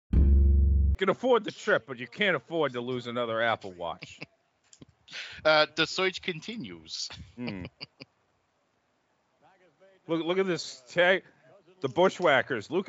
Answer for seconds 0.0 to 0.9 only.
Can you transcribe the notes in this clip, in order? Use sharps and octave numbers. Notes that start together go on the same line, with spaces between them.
C#2 F#2